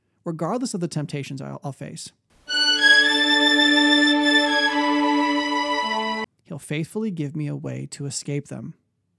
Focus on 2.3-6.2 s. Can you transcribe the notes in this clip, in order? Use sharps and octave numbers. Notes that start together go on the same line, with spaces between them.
D4 A4 F#6
G#6
A6
A6
G#6
B5
A3